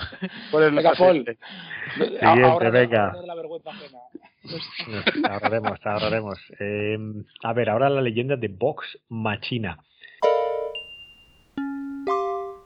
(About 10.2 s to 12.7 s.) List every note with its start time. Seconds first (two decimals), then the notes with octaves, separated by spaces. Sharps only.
10.22 A4 A#4 D5 D#5 F5 B5
10.75 F7
11.58 C#4
12.07 G4 F5 C6 D6